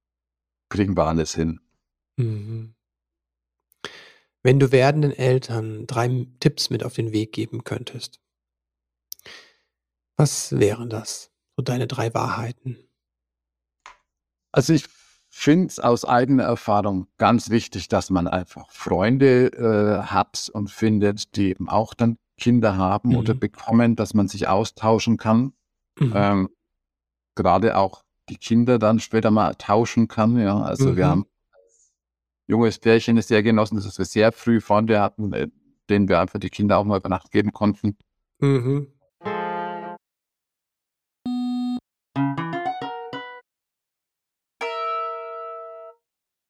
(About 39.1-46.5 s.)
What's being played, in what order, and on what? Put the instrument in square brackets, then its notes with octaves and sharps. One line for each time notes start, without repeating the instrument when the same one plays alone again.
[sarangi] F3 [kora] G#3 A4 C5
[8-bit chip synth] B3
[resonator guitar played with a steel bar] C#3
E3
F4
F#5
A#4
B4
[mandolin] A#4 E5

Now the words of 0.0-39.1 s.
kriegen wir alles hin. Mhm. Wenn du werdenden Eltern drei Tipps mit auf den Weg geben könntest, was wären das? So deine drei Wahrheiten. Also ich finde es aus eigener Erfahrung ganz wichtig, dass man einfach Freunde äh, hat und findet, die eben auch dann Kinder haben mhm. oder bekommen, dass man sich austauschen kann. Mhm. Ähm, Gerade auch die Kinder dann später mal tauschen kann. Ja, also mhm. wir haben junges Pärchen ist sehr genossen, dass wir sehr früh Freunde hatten, äh, denen wir einfach die Kinder auch mal über Nacht geben konnten. Mhm.